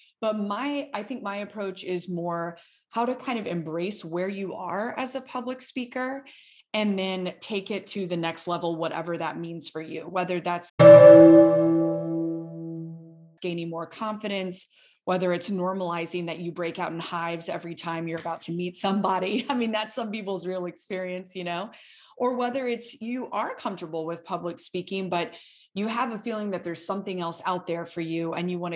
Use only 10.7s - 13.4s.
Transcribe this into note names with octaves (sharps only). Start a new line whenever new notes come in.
E3 C5 D5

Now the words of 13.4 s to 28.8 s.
gaining more confidence whether it's normalizing that you break out in hives every time you're about to meet somebody. I mean, that's some people's real experience, you know, or whether it's you are comfortable with public speaking, but you have a feeling that there's something else out there for you and you want